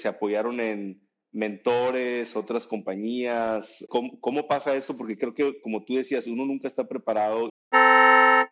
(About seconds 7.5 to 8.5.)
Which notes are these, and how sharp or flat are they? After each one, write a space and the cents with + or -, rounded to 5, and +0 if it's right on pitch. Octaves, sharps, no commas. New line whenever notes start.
C4 -15 A4 +0 A#5 +0